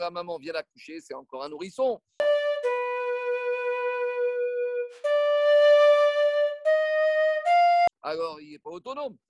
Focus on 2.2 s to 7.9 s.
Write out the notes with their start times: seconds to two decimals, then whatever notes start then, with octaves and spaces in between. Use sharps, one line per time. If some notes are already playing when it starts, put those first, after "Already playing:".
Already playing: D5
2.63 B4
5.04 D5
6.65 D#5
7.45 F5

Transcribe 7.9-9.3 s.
alors il n'est pas autonome.